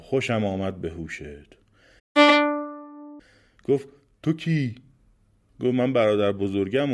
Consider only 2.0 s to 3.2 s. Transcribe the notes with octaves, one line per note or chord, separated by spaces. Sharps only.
D4